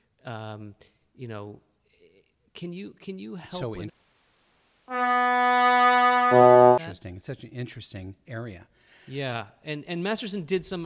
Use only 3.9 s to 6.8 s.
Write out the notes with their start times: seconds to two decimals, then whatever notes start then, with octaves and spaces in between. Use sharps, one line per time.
4.91 B3
6.32 B2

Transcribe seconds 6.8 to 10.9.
interesting. It's such an interesting area. Yeah, and and Masterson did some.